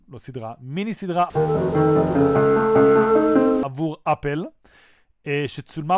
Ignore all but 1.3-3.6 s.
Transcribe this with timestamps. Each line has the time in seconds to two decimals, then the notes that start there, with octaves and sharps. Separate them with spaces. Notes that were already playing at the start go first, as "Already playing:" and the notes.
1.35 D#2 A#4
1.48 A4
1.55 F1 F#4
1.71 D#3 A4
1.95 F1
2.09 F#4
2.15 C#3 A4
2.35 C#2
2.56 A3
2.75 C#2
2.96 A3
3.15 D#4
3.35 C4